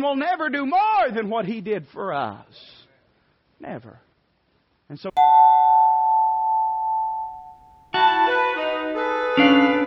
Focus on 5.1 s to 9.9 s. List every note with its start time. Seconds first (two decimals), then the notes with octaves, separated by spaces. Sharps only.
5.17 F#5 A5
7.94 E4 F#4 A5
8.26 B4
8.55 D#4
8.96 G#4 A4 B4
9.37 C#4 D4 F5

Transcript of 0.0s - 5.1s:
will never do more than what He did for us. Never. And so